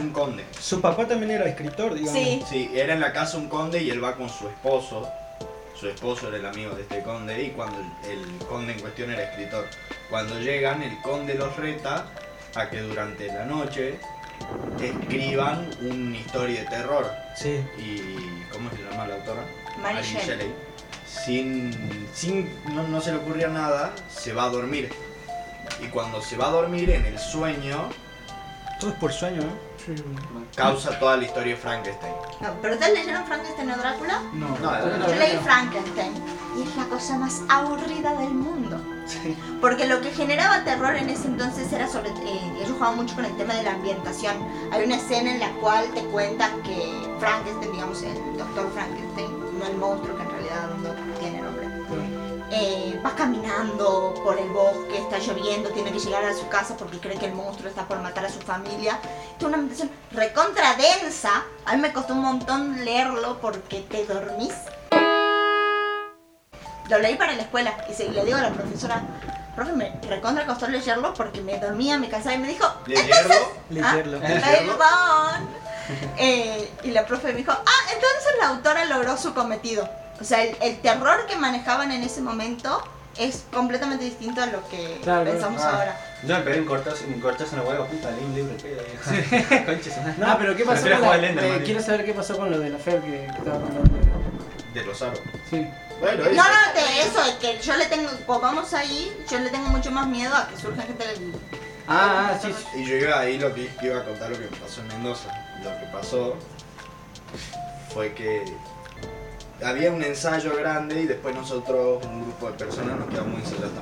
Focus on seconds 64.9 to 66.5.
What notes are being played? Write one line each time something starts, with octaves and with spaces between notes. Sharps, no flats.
E4 G#4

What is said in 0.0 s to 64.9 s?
un conde. su papá también era escritor, digamos. Sí. Sí, era en la casa de un conde y él va con su esposo. Su esposo era el amigo de este conde y cuando el, el conde en cuestión era escritor. Cuando llegan, el conde los reta a que durante la noche escriban una historia de terror. Sí. Y. ¿Cómo se llama la autora? Mary Mary Shelley. Sin. sin no, no se le ocurría nada, se va a dormir. Y cuando se va a dormir en el sueño, Todo es por sueño, ¿no? causa toda la historia de Frankenstein. No, ¿Pero ustedes leyeron Frankenstein o Drácula? No, No, todavía no, Yo leí. Frankenstein y es la cosa más aburrida del mundo. Porque lo que generaba terror en ese entonces era sobre. eh, ellos jugaban mucho con el tema de la ambientación. Hay una escena en la cual te cuentan que Frankenstein, digamos, el doctor Frankenstein, no el monstruo que en realidad no tiene nombre, eh, va caminando por el bosque, está lloviendo, tiene que llegar a su casa porque cree que el monstruo está por matar a su familia. Es una ambientación recontra densa. A mí me costó un montón leerlo porque te dormís.